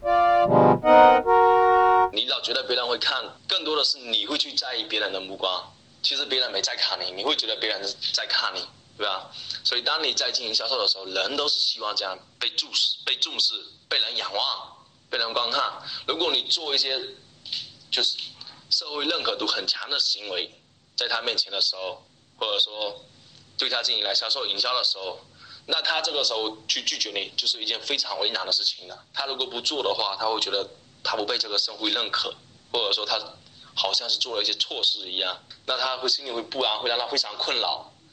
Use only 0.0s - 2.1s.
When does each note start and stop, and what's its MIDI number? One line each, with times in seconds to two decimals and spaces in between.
0.05 0.44 65
0.05 0.44 74
0.44 0.72 47
0.44 0.72 50
0.44 0.72 53
0.44 0.72 55
0.44 0.72 56
0.85 1.17 59
0.85 1.17 60
0.85 1.17 63
0.85 1.17 70
0.85 1.17 75
0.85 1.17 78
1.25 2.04 66
1.25 2.04 70